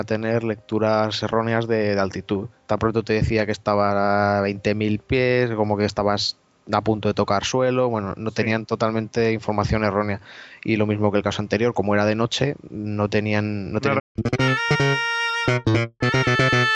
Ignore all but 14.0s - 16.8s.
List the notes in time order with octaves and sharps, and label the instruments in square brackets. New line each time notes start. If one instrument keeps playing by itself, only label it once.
[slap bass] A2
A#2
B2
[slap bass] C3 [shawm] A#4
[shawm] A4
A#4
[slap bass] D3
C#3
B2
A2
A#2
[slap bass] B2 [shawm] A4
[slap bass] C3 [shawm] A#4
[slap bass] B2 [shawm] A4
[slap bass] C3
B2